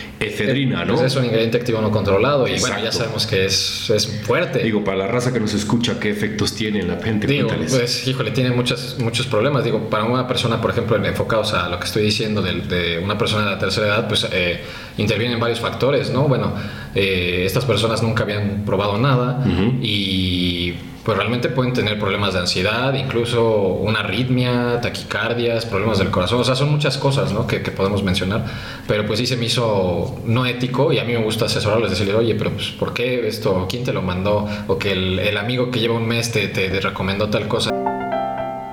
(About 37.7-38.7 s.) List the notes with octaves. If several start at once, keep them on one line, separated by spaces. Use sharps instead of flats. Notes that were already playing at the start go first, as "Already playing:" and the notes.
Already playing: C2 C3 G3 C4 D5 F5
F5 A5
F5
E5 G5
E5 G5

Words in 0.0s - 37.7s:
efedrina, ¿no? Pues es un ingrediente activo no controlado y bueno, ya sabemos que es, es fuerte. Digo, para la raza que nos escucha, ¿qué efectos tiene en la gente? Digo, Cuéntales. pues, híjole, tiene muchos, muchos problemas. Digo, para una persona, por ejemplo, enfocados a lo que estoy diciendo de, de una persona de la tercera edad, pues eh, intervienen varios factores, ¿no? Bueno, eh, estas personas nunca habían probado nada y pues realmente pueden tener problemas de ansiedad, incluso una arritmia, taquicardias, problemas del corazón, o sea, son muchas cosas, ¿no? Que, que podemos mencionar, pero pues sí se me hizo no ético y a mí me gusta asesorarles, decirles, oye, pero pues, ¿por qué esto? ¿Quién te lo mandó? O que el, el amigo que lleva un mes te, te- te recomendó tal cosa,